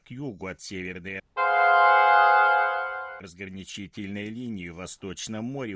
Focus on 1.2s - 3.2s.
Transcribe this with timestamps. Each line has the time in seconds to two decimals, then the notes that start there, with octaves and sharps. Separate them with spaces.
1.38 G#4 B4 C5 F5 F#5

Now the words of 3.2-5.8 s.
разграничительной линии в Восточном море